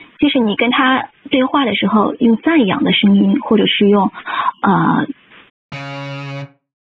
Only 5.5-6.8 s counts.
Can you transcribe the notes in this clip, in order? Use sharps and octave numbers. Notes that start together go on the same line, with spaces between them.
C#3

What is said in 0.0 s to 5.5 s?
就是你跟他对话的时候，用赞扬的声音，或者是用啊